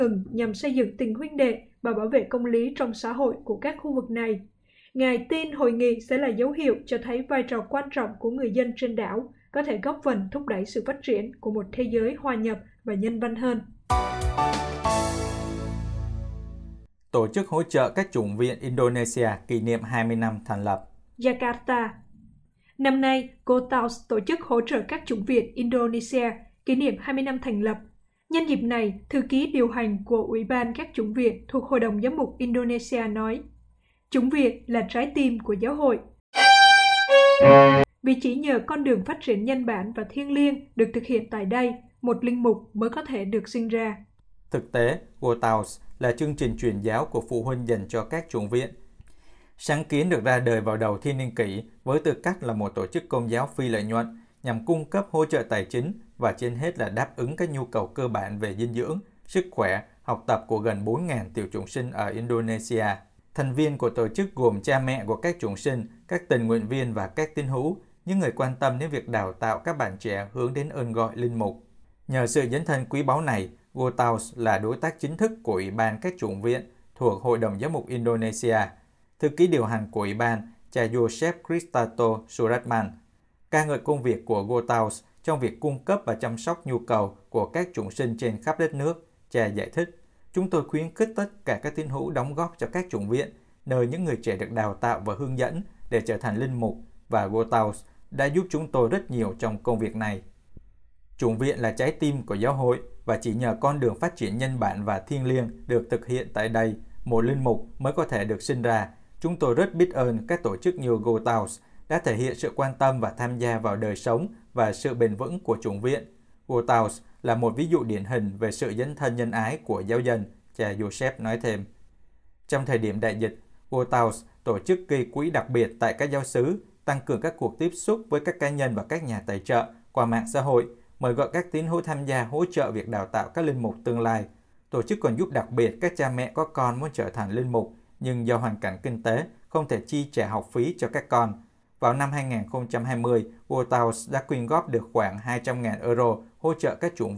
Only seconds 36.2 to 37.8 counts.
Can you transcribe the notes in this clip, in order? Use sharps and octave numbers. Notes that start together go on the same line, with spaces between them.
G5
C#5
C#3